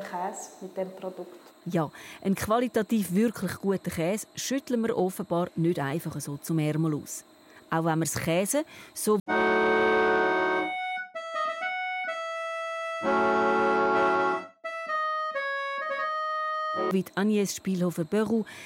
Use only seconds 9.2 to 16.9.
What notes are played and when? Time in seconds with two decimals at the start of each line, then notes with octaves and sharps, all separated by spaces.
9.28 A2 F#3 A3 D#4 F#5
11.15 E5
11.35 D#5
11.48 E5
11.61 F#5
12.08 E5
13.02 A2 F#3 A3 C#4
13.95 E5
14.18 E5
14.65 E5
14.88 D#5
15.35 C#5
15.81 D#5
15.90 C#5
15.98 D#5
16.75 A2 F#3